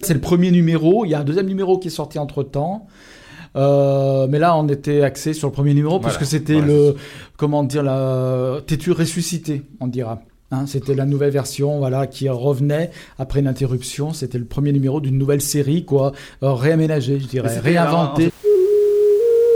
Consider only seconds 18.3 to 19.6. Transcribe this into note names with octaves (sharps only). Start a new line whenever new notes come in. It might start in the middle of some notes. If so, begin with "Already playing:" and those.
G#4
F#4
G#4
A#4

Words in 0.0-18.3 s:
C'est le premier numéro. Il y a un deuxième numéro qui est sorti entre temps. Euh, mais là, on était axé sur le premier numéro parce que c'était le, comment dire, la têtu ressuscité, on dira. Hein, c'était la nouvelle version, voilà, qui revenait après une interruption. C'était le premier numéro d'une nouvelle série, quoi, euh, réaménagée, je dirais, réinventée.